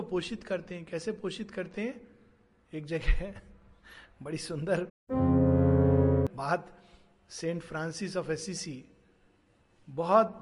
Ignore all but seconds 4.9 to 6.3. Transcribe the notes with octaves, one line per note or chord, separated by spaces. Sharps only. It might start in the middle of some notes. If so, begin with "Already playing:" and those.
F2 C#3 C4